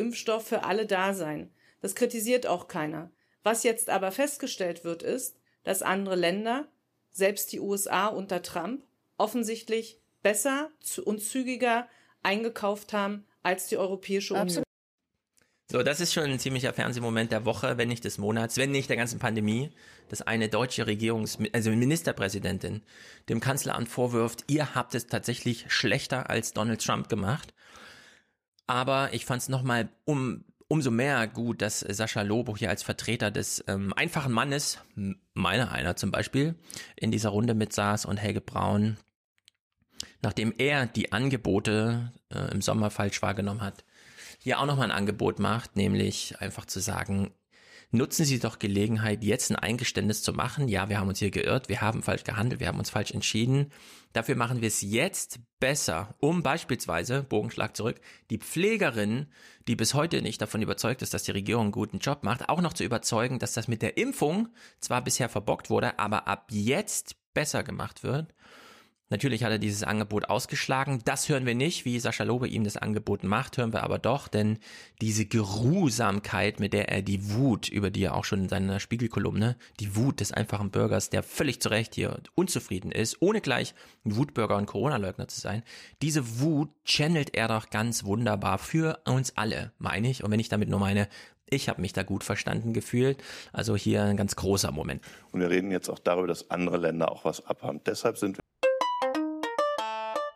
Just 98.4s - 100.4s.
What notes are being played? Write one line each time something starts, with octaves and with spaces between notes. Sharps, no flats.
C5
B5
C4
D#4
A#4
D5
A3
D5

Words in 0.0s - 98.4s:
Impfstoff für alle da sein. Das kritisiert auch keiner. Was jetzt aber festgestellt wird, ist, dass andere Länder, selbst die USA unter Trump, offensichtlich besser und zügiger eingekauft haben als die Europäische Union. So, das ist schon ein ziemlicher Fernsehmoment der Woche, wenn nicht des Monats, wenn nicht der ganzen Pandemie, dass eine deutsche Regierungs-, also Ministerpräsidentin dem Kanzleramt vorwirft, ihr habt es tatsächlich schlechter als Donald Trump gemacht. Aber ich fand es nochmal um, umso mehr gut, dass Sascha Lobo hier als Vertreter des ähm, einfachen Mannes, meiner einer zum Beispiel, in dieser Runde mitsaß und Helge Braun, nachdem er die Angebote äh, im Sommer falsch wahrgenommen hat, hier auch nochmal ein Angebot macht, nämlich einfach zu sagen, nutzen Sie doch Gelegenheit, jetzt ein Eingeständnis zu machen. Ja, wir haben uns hier geirrt, wir haben falsch gehandelt, wir haben uns falsch entschieden. Dafür machen wir es jetzt besser, um beispielsweise, Bogenschlag zurück, die Pflegerin, die bis heute nicht davon überzeugt ist, dass die Regierung einen guten Job macht, auch noch zu überzeugen, dass das mit der Impfung zwar bisher verbockt wurde, aber ab jetzt besser gemacht wird. Natürlich hat er dieses Angebot ausgeschlagen. Das hören wir nicht, wie Sascha Lobe ihm das Angebot macht, hören wir aber doch, denn diese Geruhsamkeit, mit der er die Wut, über die er auch schon in seiner Spiegelkolumne, die Wut des einfachen Bürgers, der völlig zu Recht hier unzufrieden ist, ohne gleich ein Wutbürger und Corona-Leugner zu sein, diese Wut channelt er doch ganz wunderbar für uns alle, meine ich. Und wenn ich damit nur meine, Ich habe mich da gut verstanden gefühlt. Also hier ein ganz großer Moment. Und wir reden jetzt auch darüber, dass andere Länder auch was abhaben. Deshalb sind